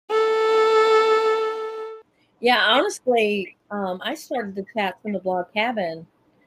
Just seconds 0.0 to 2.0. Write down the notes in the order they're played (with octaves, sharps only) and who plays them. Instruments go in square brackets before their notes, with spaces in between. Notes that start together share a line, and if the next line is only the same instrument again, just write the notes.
[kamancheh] A4